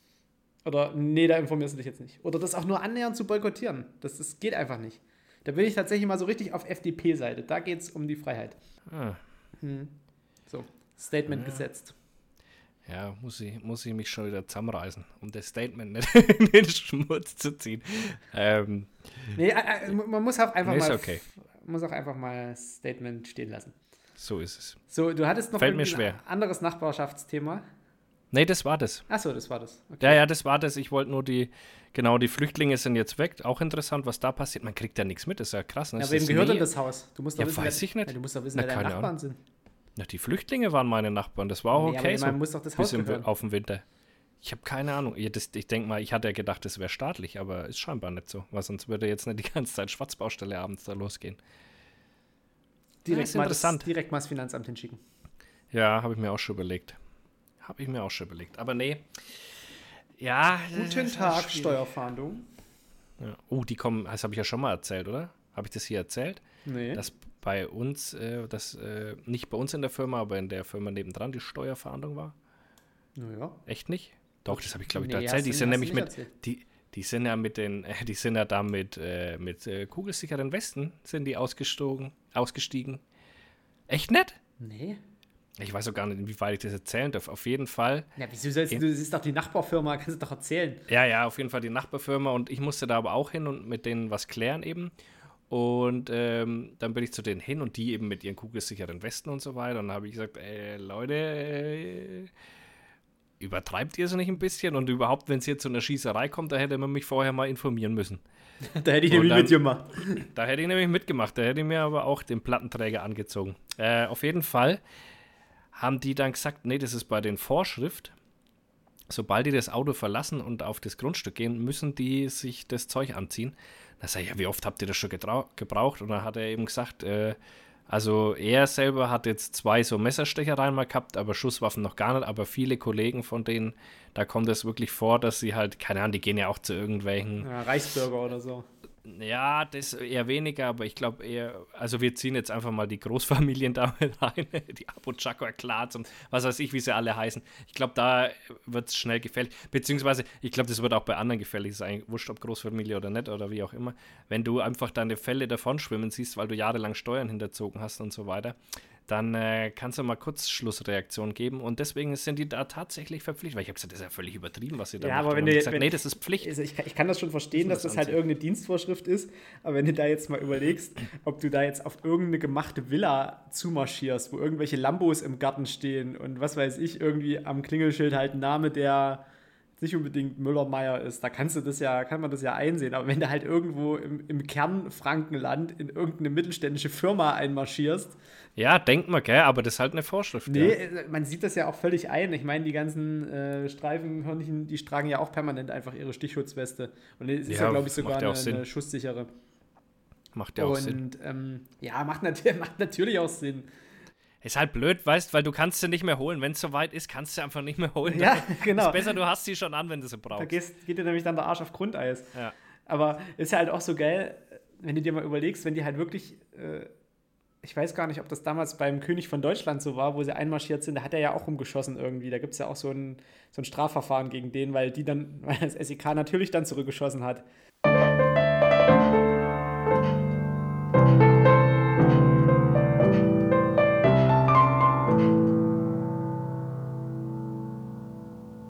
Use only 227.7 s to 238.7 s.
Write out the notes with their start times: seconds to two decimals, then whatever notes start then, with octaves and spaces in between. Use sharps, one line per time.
227.84 D2 D3 A3 D5
227.94 C5
228.02 D5
228.19 C5
228.36 E5
228.62 D5
228.71 E5
228.80 D5
228.88 D2 D3 A3 C5
229.13 A4
229.86 A4
229.91 G2 D3 A3 C5
230.94 C2 C3 E3 C5
231.20 A4
231.45 C5
231.97 D2 C3 E3
232.48 C5
232.75 D5
233.00 A2 E3 G3 D5
233.51 C5
233.78 D5
234.04 C2 C3 G3 E5
234.29 A5
234.48 D6
234.55 C6
234.81 C6
235.07 A2 E3 A3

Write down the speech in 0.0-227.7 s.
Oder nee, da informierst du dich jetzt nicht. Oder das auch nur annähernd zu boykottieren. Das, das geht einfach nicht. Da bin ich tatsächlich mal so richtig auf FDP-Seite. Da geht es um die Freiheit. Ah. Hm. So, Statement ja. gesetzt. Ja, muss ich, muss ich mich schon wieder zusammenreißen, um das Statement nicht in den Schmutz zu ziehen. Ähm, nee, äh, äh man muss auch einfach nee, mal okay. muss auch einfach mal Statement stehen lassen. So ist es. So, du hattest noch Fällt mir schwer. ein anderes Nachbarschaftsthema. Nee, das war das. Achso, das war das. Okay. Ja, ja, das war das. Ich wollte nur die, genau, die Flüchtlinge sind jetzt weg. Auch interessant, was da passiert. Man kriegt ja nichts mit, das ist ja krass. Ne? Ja, wem gehört denn das Haus? Du musst doch ja, wissen, weiß wer, ich nicht. Ja, du musst doch wissen, Na, wer deine Nachbarn Ahnung. sind. Na, die Flüchtlinge waren meine Nachbarn, das war auch nee, okay. Aber so man muss doch das Haus auf dem Winter. Ich habe keine Ahnung. Ich, ich denke mal, ich hatte ja gedacht, das wäre staatlich, aber ist scheinbar nicht so. Weil sonst würde jetzt nicht die ganze Zeit Schwarzbaustelle abends da losgehen. Direkt, ja, mal das, direkt mal das Finanzamt hinschicken. Ja, habe ich mir auch schon überlegt. Habe ich mir auch schon überlegt. Aber nee. Ja. Guten Tag, Steuerfahndung. Ja. Oh, die kommen, das habe ich ja schon mal erzählt, oder? Habe ich das hier erzählt? Nee. Dass bei uns, äh, dass äh, nicht bei uns in der Firma, aber in der Firma nebendran die Steuerfahndung war. Naja. Echt nicht? Doch, das habe ich, glaube ich, nee, da erzählt. Die sind nämlich mit, die, die sind ja mit den, die sind ja da mit, äh, mit äh, kugelsicheren Westen sind die ausgestogen, ausgestiegen. Echt nett? Nee. Ich weiß auch gar nicht, inwieweit ich das erzählen darf. Auf jeden Fall. Ja, wieso sollst du, das ist doch die Nachbarfirma, kannst du doch erzählen. Ja, ja, auf jeden Fall die Nachbarfirma und ich musste da aber auch hin und mit denen was klären eben. Und ähm, dann bin ich zu denen hin und die eben mit ihren kugelsicheren Westen und so weiter. Und dann habe ich gesagt, ey, Leute, äh, übertreibt ihr es nicht ein bisschen? Und überhaupt, wenn es hier zu einer Schießerei kommt, da hätte man mich vorher mal informieren müssen. da hätte ich nämlich dann, mitgemacht. Da hätte ich nämlich mitgemacht. Da hätte ich mir aber auch den Plattenträger angezogen. Äh, auf jeden Fall haben die dann gesagt, nee, das ist bei den Vorschrift. Sobald die das Auto verlassen und auf das Grundstück gehen, müssen die sich das Zeug anziehen. Da sag ich, ja, wie oft habt ihr das schon gebraucht? Und dann hat er eben gesagt, äh, also er selber hat jetzt zwei so Messerstechereien mal gehabt, aber Schusswaffen noch gar nicht. Aber viele Kollegen von denen, da kommt es wirklich vor, dass sie halt, keine Ahnung, die gehen ja auch zu irgendwelchen. Ja, Reichsbürger oder so. Ja, das eher weniger, aber ich glaube eher, also wir ziehen jetzt einfach mal die Großfamilien damit rein, die Abu Chaco Klats und was weiß ich, wie sie alle heißen. Ich glaube, da wird es schnell gefällig, beziehungsweise ich glaube, das wird auch bei anderen gefällig, eigentlich wurscht, ob Großfamilie oder nicht oder wie auch immer. Wenn du einfach deine Fälle davon schwimmen siehst, weil du jahrelang Steuern hinterzogen hast und so weiter, dann äh, kannst du mal kurz Schlussreaktion geben. Und deswegen sind die da tatsächlich verpflichtet. Weil ich habe gesagt, das ist ja völlig übertrieben, was sie da ja, machen. Aber wenn du, gesagt, wenn, nee, das ist Pflicht. Also ich, ich, kann das schon verstehen, das dass das, halt irgendeine Dienstvorschrift ist. Aber wenn du da jetzt mal überlegst, ob du da jetzt auf irgendeine gemachte Villa zumarschierst, wo irgendwelche Lambos im Garten stehen und was weiß ich, irgendwie am Klingelschild halt ein Name der nicht unbedingt Müller-Meyer ist, da kannst du das ja, kann man das ja einsehen. Aber wenn du halt irgendwo im, im Kernfrankenland in irgendeine mittelständische Firma einmarschierst. Ja, denkt man, gell, aber das ist halt eine Vorschrift. Nee, ja. Äh, man sieht das ja auch völlig ein. Ich meine, die ganzen äh, Streifenhörnchen, die tragen ja auch permanent einfach ihre Stichschutzweste. Und es ist ja, ja glaube ich, sogar eine, eine, schusssichere. Macht ja auch Sinn. Und ähm, ja, macht, nat macht natürlich auch Sinn. Ist halt blöd, weißt, weil du kannst sie nicht mehr holen. Wenn es soweit ist, kannst du sie einfach nicht mehr holen. Ja, genau. Ist besser, du hast sie schon an, wenn du sie brauchst. Da gehst, geht dir nämlich dann der Arsch auf Grundeis. Ja. Aber ist halt auch so geil, wenn du dir mal überlegst, wenn die halt wirklich, äh, ich weiß gar nicht, ob das damals beim König von Deutschland so war, wo sie einmarschiert sind, da hat er ja auch rumgeschossen irgendwie. Da gibt es ja auch so ein, so ein Strafverfahren gegen den, weil die dann, weil das SEK natürlich dann zurückgeschossen hat.